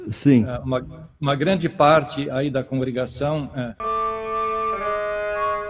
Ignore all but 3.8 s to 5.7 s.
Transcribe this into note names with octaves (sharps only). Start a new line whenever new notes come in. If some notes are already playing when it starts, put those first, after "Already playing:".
Already playing: A3 D6
D6
G3
G#3
C#6